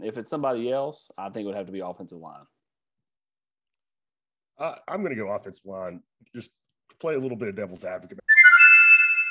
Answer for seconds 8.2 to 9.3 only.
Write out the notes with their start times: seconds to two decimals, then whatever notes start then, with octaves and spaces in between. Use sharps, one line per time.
8.29 A6
8.36 C7
8.44 F#6
8.51 F6
8.59 E7